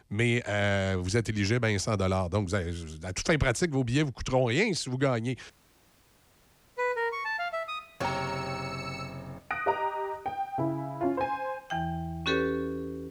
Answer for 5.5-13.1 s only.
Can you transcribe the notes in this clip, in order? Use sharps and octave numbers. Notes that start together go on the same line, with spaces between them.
B4
A#4
C#6
A5
F5
E5
D#6
F#1 C3 C#5 G5 A#5 E6 C#7
D#6 F#6 A#6 D7
G4 D#5 A#5
G5
C#3 E4
C#4 F4
C5 G#5
E2 E3 G5
C#4 F#4 G4 A4 B4 C#5